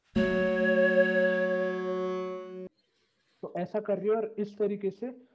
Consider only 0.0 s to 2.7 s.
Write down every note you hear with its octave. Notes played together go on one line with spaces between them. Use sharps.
F#3 A3 C#5